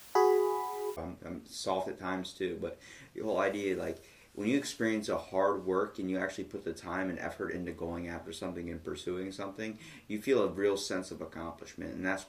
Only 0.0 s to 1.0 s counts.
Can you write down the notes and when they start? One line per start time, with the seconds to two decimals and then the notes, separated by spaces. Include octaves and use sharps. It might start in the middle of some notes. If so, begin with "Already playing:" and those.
0.15 F#4 G#4 B5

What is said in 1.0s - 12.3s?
I'm, I'm soft at times too. But the whole idea, like when you experience a hard work and you actually put the time and effort into going after something and pursuing something, you feel a real sense of accomplishment, and that's